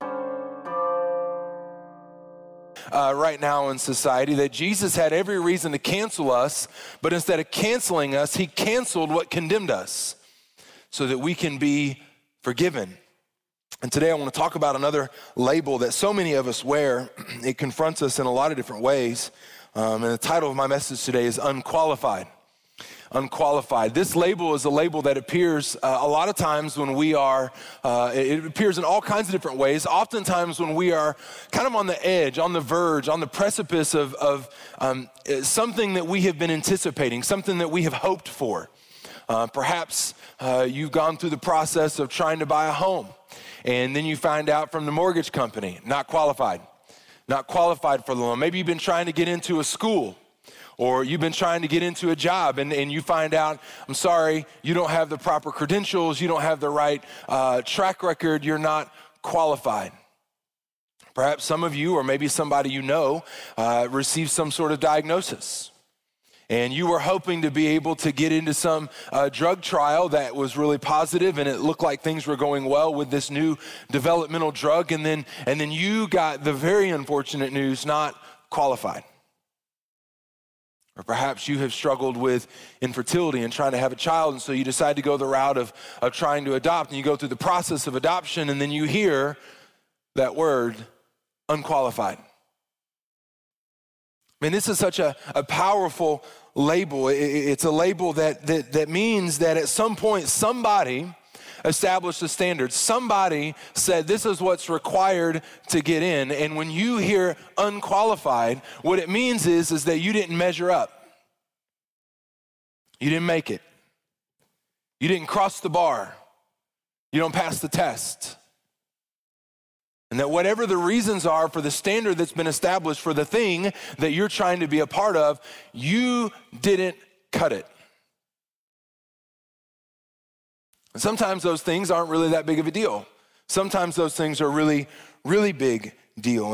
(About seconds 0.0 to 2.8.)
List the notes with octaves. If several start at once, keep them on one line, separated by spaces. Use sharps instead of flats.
D3 G3 C#4 C5
F3 C5 D5 B5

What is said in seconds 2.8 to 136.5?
uh, right now in society, that Jesus had every reason to cancel us, but instead of canceling us, he canceled what condemned us so that we can be forgiven. And today I want to talk about another label that so many of us wear. It confronts us in a lot of different ways. Um, and the title of my message today is Unqualified unqualified. This label is a label that appears uh, a lot of times when we are, uh, it appears in all kinds of different ways. Oftentimes when we are kind of on the edge, on the verge, on the precipice of, of um, something that we have been anticipating, something that we have hoped for. Uh, perhaps uh, you've gone through the process of trying to buy a home, and then you find out from the mortgage company, not qualified, not qualified for the loan. Maybe you've been trying to get into a school or you've been trying to get into a job and, and you find out, I'm sorry, you don't have the proper credentials, you don't have the right uh, track record, you're not qualified. Perhaps some of you, or maybe somebody you know, uh, received some sort of diagnosis. And you were hoping to be able to get into some uh, drug trial that was really positive, and it looked like things were going well with this new developmental drug. And then, and then you got the very unfortunate news not qualified. Or perhaps you have struggled with infertility and trying to have a child, and so you decide to go the route of, of trying to adopt, and you go through the process of adoption, and then you hear that word, unqualified. I mean, this is such a, a powerful label. It's a label that, that, that means that at some point somebody established a standard. Somebody said this is what's required to get in. And when you hear unqualified, what it means is, is that you didn't measure up. You didn't make it. You didn't cross the bar. You don't pass the test. And that whatever the reasons are for the standard that's been established for the thing that you're trying to be a part of, you didn't cut it. And sometimes those things aren't really that big of a deal. Sometimes those things are really, really big deal.